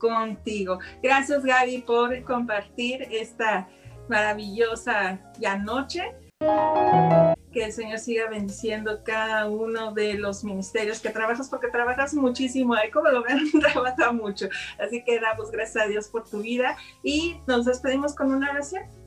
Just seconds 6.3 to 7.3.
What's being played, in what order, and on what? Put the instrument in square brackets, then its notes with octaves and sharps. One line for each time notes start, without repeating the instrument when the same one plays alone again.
[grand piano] D#4
[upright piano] G#5
[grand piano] D#4 [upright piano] A#5
[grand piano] F#4 [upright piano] G#5
[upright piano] G#5
[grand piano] E3 [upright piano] F#5
[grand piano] D#4 [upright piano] E5